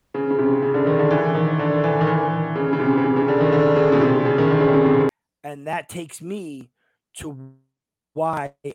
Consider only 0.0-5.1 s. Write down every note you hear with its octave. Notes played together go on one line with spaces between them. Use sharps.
C#3
C#3
C3
C#3
D3
D#3
D3
E3
D#3
D3
E3
D#3
E3
C#3
C#3
C3
C#3
C3
C#3
D3
D#3
D3
C#3
B2
C3
C#3
D#3
D3
C#3
C3
C3